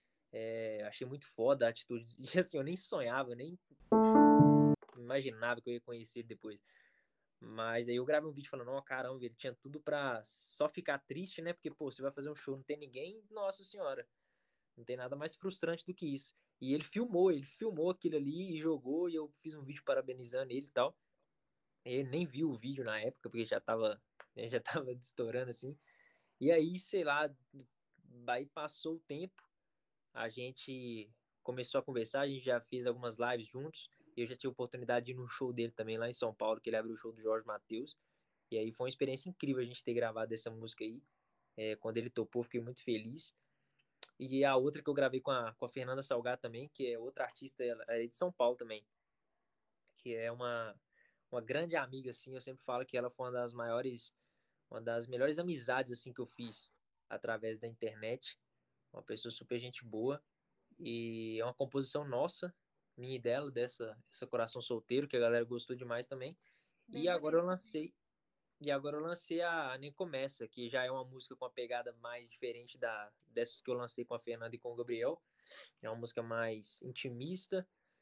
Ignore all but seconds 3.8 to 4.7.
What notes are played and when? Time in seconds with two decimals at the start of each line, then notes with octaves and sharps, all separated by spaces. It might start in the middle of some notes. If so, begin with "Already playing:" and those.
3.92 A3
4.15 D4
4.39 D3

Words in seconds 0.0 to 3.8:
é, achei muito foda a atitude. E assim, eu nem sonhava, nem